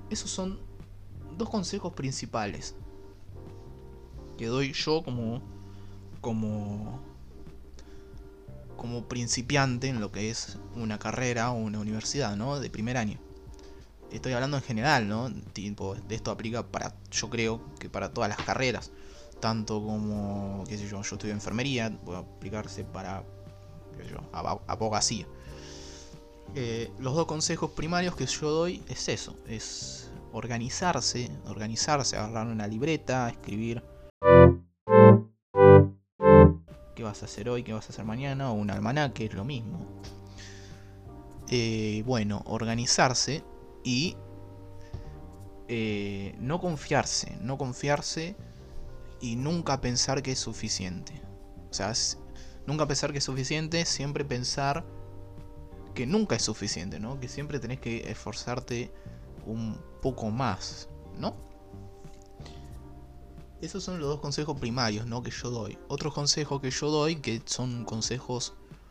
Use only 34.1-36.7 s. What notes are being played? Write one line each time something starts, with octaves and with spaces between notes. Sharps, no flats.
F2 C3 F3 B4 D5
A2 G3 A4 C5
G2 D3 G3 G4 B4
E2 D3 G3 A4 C5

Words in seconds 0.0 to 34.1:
Esos son dos consejos principales que doy yo como. como. como principiante en lo que es una carrera o una universidad, ¿no? De primer año. Estoy hablando en general, ¿no? Tipo, esto aplica para, yo creo que para todas las carreras. Tanto como, qué sé yo, yo estudio enfermería, puede aplicarse para, qué sé yo, abogacía. Eh, los dos consejos primarios que yo doy es eso, es organizarse, organizarse, agarrar una libreta, escribir